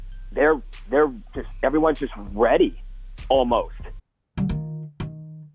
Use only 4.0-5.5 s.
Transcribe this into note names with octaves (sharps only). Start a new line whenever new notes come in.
D3 G3
D#3 F4
D#3